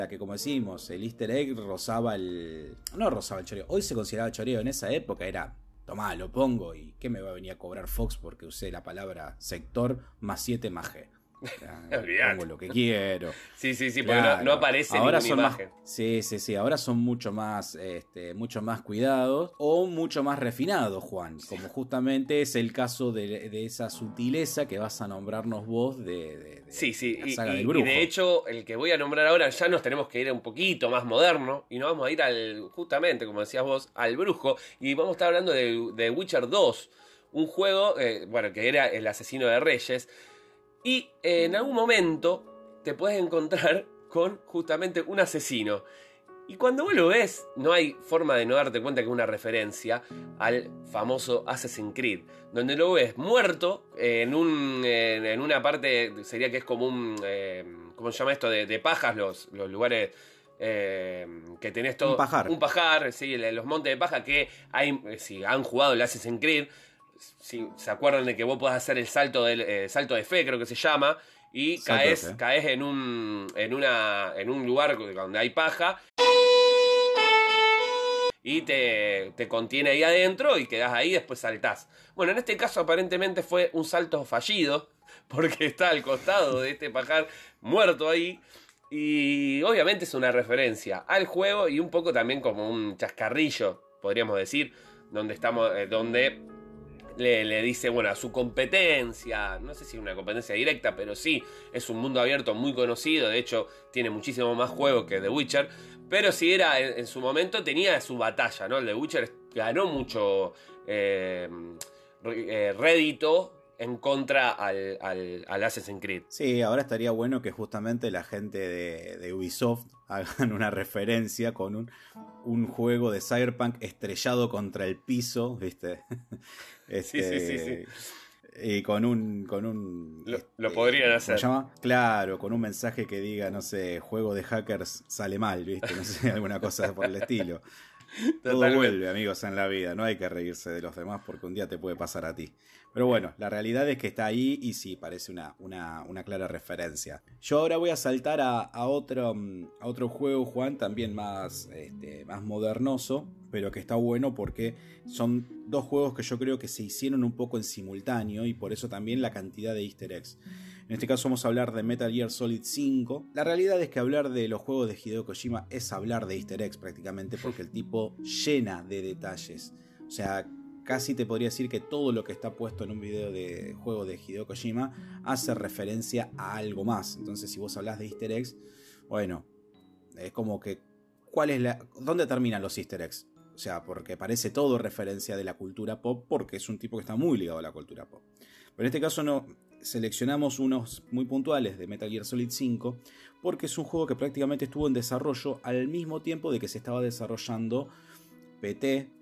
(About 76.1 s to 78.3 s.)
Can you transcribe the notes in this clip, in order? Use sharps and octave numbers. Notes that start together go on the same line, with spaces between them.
B4
A4
A4
B4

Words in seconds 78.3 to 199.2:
y te, te contiene ahí adentro y quedás ahí y después saltás. Bueno, en este caso aparentemente fue un salto fallido, porque está al costado de este pajar muerto ahí. Y obviamente es una referencia al juego y un poco también como un chascarrillo, podríamos decir, donde estamos, eh, donde le, dice, bueno, a su competencia, no sé si una competencia directa, pero sí, es un mundo abierto muy conocido, de hecho tiene muchísimo más juego que The Witcher, pero si era en, su momento tenía su batalla, ¿no? El The Witcher ganó mucho eh, eh, rédito en contra al, al, Assassin's Creed. Sí, ahora estaría bueno que justamente la gente de, Ubisoft hagan una referencia con un, un, juego de Cyberpunk estrellado contra el piso, ¿viste? sí, sí, sí, sí. Y con un. Con un lo, este, podrían hacer. ¿Se llama? Claro, con un mensaje que diga, no sé, juego de hackers sale mal, ¿viste? No sé, alguna cosa por el estilo. Todo vuelve, amigos, en la vida. No hay que reírse de los demás porque un día te puede pasar a ti. Pero bueno, la realidad es que está ahí y sí, parece una, una, clara referencia. Yo ahora voy a saltar a, otro, mm, a otro juego, Juan, también más, este, más modernoso, pero que está bueno porque son dos juegos que yo creo que se hicieron un poco en simultáneo y por eso también la cantidad de easter eggs. En este caso vamos a hablar de Metal Gear Solid 5. La realidad es que hablar de los juegos de Hideo Kojima es hablar de easter eggs prácticamente porque el tipo llena de detalles. O sea, casi te podría decir que todo lo que está puesto en un video de juego de Hideo Kojima hace referencia a algo más. Entonces, si vos hablas de easter eggs, bueno, es como que ¿cuál es la dónde terminan los easter eggs? O sea, porque parece todo referencia de la cultura pop porque es un tipo que está muy ligado a la cultura pop. Pero en este caso no seleccionamos unos muy puntuales de Metal Gear Solid 5 porque es un juego que prácticamente estuvo en desarrollo al mismo tiempo de que se estaba desarrollando PT,